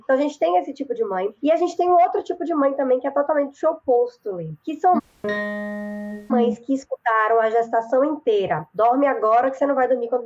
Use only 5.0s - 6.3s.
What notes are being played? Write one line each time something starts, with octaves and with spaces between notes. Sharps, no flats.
G#3 A#6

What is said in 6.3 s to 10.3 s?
mães que escutaram a gestação inteira, dorme agora que você não vai dormir quando o